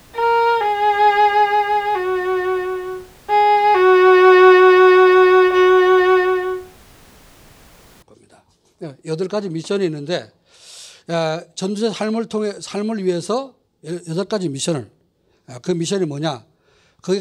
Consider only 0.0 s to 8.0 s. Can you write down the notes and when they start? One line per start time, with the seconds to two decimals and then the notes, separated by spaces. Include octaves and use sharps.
0.16 A#4
0.61 G#4
1.95 F#4
3.30 G#4
3.75 F#4
5.53 F#4